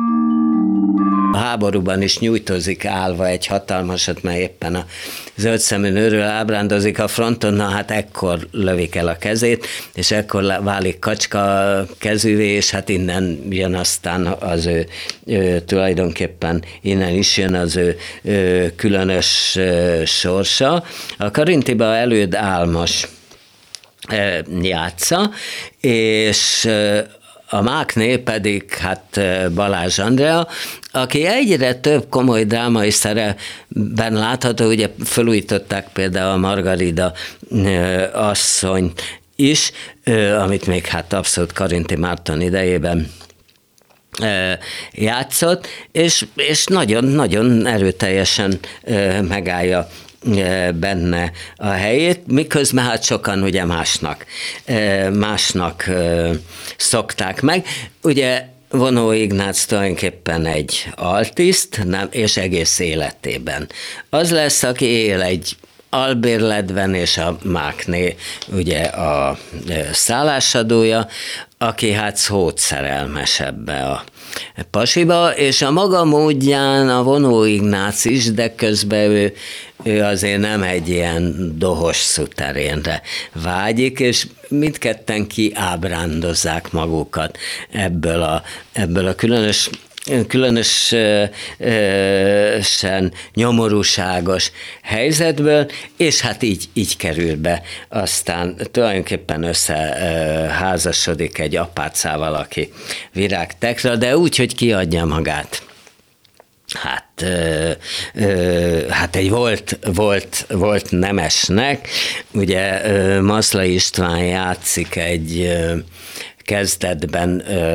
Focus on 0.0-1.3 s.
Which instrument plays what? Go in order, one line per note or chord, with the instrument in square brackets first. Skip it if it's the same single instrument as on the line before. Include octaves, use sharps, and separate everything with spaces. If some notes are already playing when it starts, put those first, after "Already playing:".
Already playing: [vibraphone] A#3 D6
D#4
D#4
G3
D4
G3 D6
C6